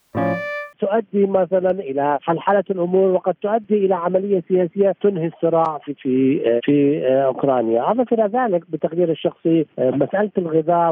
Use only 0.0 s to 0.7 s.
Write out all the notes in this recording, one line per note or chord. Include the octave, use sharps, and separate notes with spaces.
A2 F3 C#4 D5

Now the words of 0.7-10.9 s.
تؤدي مثلا إلى حلحلة الأمور وقد تؤدي إلى عملية سياسية تنهي الصراع في في في أوكرانيا، اضف إلى ذلك بتقدير الشخصي مسألة الغذاء